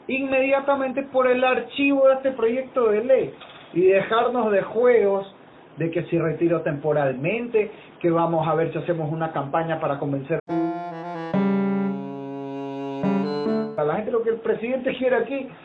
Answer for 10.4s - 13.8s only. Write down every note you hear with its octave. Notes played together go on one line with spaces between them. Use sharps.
E3 F3
E3
F3
E3
C#3 G3
C#3 G3
D3
D3 A3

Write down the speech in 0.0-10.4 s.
inmediatamente por el archivo de este proyecto de ley y dejarnos de juegos de que si retiro temporalmente, que vamos a ver si hacemos una campaña para convencer